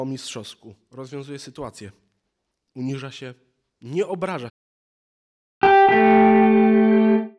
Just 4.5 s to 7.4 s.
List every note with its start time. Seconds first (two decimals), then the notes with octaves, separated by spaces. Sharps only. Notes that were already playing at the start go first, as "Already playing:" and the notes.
5.63 G4
5.89 A3 G4